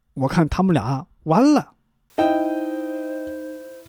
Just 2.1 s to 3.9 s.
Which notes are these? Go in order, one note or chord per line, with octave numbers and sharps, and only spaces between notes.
D#4 E4 C5 D#5 G5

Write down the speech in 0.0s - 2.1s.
我看他们俩完了。